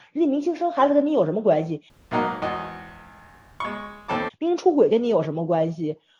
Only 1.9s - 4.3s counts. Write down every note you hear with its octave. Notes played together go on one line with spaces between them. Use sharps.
B1 G#2 A#3 F#4 D#5 A#5
G#1 E2 F#4 D#5
G#3 C#6
D#2 C4 A4 A5 D6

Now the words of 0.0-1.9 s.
人家明星生孩子跟你有什么关系？